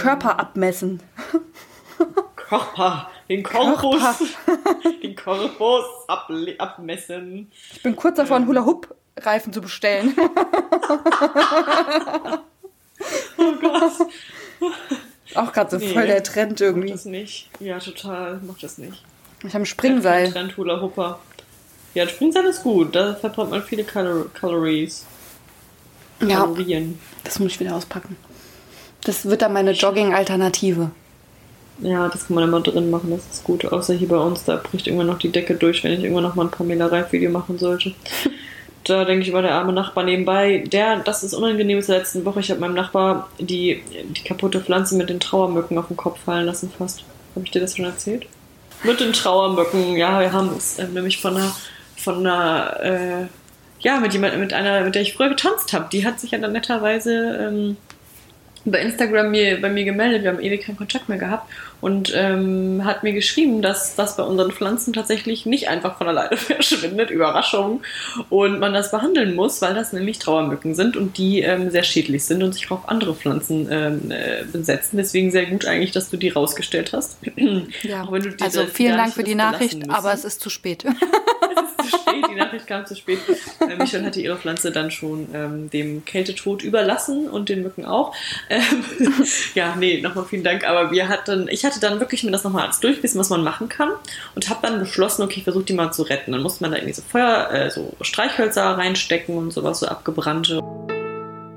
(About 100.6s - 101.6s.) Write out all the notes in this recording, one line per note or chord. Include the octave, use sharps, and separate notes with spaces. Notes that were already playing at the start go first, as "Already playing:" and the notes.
Already playing: A2 E3 G#4
A4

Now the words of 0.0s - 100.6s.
Körper abmessen. Körper, den Korpus, den Korpus able- abmessen. Ich bin kurz davor, einen Hula-Hoop-Reifen zu bestellen. Oh Gott. auch gerade so Nee. voll der Trend Mach irgendwie. das nicht. Ja, total. Mach das nicht. Ich habe ein Springseil. Trend Hula Hooper. Ja, Springseil ist gut. Da verbrennt man viele Calor Calories. Ja, Kalorien. das muss ich wieder auspacken. Das wird dann meine Jogging-Alternative. Ja, das kann man immer drin machen. Das ist gut. Außer hier bei uns, da bricht irgendwann noch die Decke durch, wenn ich irgendwann noch mal ein Pamela Reif-Video machen sollte. da denke ich über der arme Nachbar nebenbei. Der, das ist unangenehm ist der letzten Woche. Ich habe meinem Nachbar die, die kaputte Pflanze mit den Trauermücken auf den Kopf fallen lassen fast. Habe ich dir das schon erzählt? Mit den Trauermücken, ja, wir haben es äh, nämlich von einer, von einer, äh, ja, mit jemand, mit einer, mit der ich früher getanzt habe. Die hat sich ja dann netterweise ähm, bei Instagram mir, bei mir gemeldet, wir haben ewig keinen Kontakt mehr gehabt und ähm, hat mir geschrieben, dass das bei unseren Pflanzen tatsächlich nicht einfach von alleine verschwindet, Überraschung, und man das behandeln muss, weil das nämlich Trauermücken sind und die ähm, sehr schädlich sind und sich auf andere Pflanzen ähm, äh, besetzen. Deswegen sehr gut eigentlich, dass du die rausgestellt hast. Ja. also vielen Dank für die Nachricht, aber es ist zu spät. spät, die Nachricht kam zu spät. Äh, Michelle hatte ihre Pflanze dann schon ähm, dem Kältetod überlassen und den Mücken auch. Ähm, ja, nee, nochmal vielen Dank. Aber wir hatten, ich hatte dann wirklich mir das nochmal alles durchgelesen, was man machen kann und habe dann beschlossen, okay, ich versuche die mal zu retten. Dann musste man da irgendwie so Feuer, äh, so Streichhölzer reinstecken und sowas, so abgebrannte